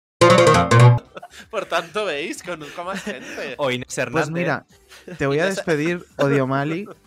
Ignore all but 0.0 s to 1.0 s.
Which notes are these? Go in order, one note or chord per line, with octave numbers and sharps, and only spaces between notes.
F3
F#3
F3
D#3
F2
A#2
B2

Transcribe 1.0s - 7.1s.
Por tanto, veis, conozco a más gente. O Inés Hernández. pues mira, te voy a despedir, Odio Mali.